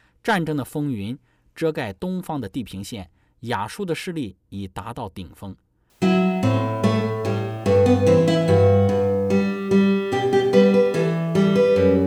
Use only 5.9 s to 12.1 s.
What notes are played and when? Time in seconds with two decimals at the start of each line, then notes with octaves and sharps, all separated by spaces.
6.02 F#3 E4
6.43 A2 C4
6.84 A2 A3
7.25 A2 G3
7.66 G2 A3
7.86 B3
8.06 E3 C4
8.28 E4
8.48 G2 F#4
8.89 G2
9.30 G3
9.71 G3
10.12 B2 G4
10.33 G4
10.53 G3 B4
10.74 B4
10.94 E3 A4
11.35 G3 A4
11.55 B4
11.76 F#2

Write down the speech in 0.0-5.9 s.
战争的风云遮盖东方的地平线，亚述的势力已达到顶峰。